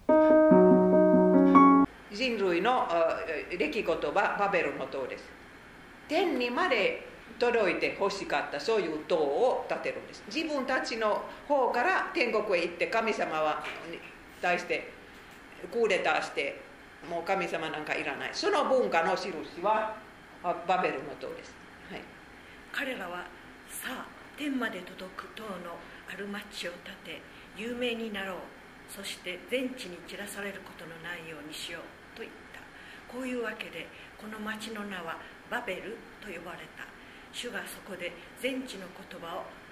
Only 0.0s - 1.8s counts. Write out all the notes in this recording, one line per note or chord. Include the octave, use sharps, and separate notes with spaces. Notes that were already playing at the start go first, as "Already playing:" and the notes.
D#4
D#4
F#3
F#3
D#4
F#3
C#4
C#4 C#6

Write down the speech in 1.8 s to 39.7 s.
人類の出来事はバベルの塔です。天にまで届いて欲しかったそういう塔を建てるんです。自分たちの方から天国へ行って神様は対してクーデターしてもう神様なんかいらない。その文化の印はバベルの塔です、はい、彼らはさあ天まで届く塔のある町を建て有名になろう。そして全地に散らされることのないようにしよう。こういうわけでこの町の名はバベルと呼ばれた。主がそこで全地の言葉を、